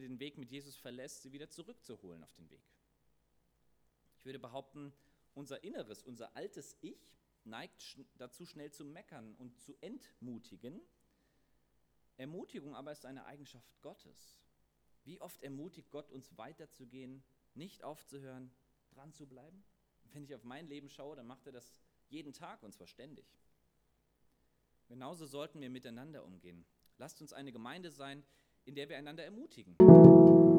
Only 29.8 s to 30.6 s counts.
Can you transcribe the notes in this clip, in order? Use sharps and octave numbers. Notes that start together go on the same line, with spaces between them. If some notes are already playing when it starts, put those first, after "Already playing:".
Already playing: F#3 A3
E3
E3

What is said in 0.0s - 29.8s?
den Weg mit Jesus verlässt, sie wieder zurückzuholen auf den Weg. Ich würde behaupten, unser Inneres, unser altes Ich neigt dazu, schnell zu meckern und zu entmutigen. Ermutigung aber ist eine Eigenschaft Gottes. Wie oft ermutigt Gott uns weiterzugehen, nicht aufzuhören, dran zu bleiben? Wenn ich auf mein Leben schaue, dann macht er das jeden Tag und zwar ständig. Genauso sollten wir miteinander umgehen. Lasst uns eine Gemeinde sein, in der wir einander ermutigen,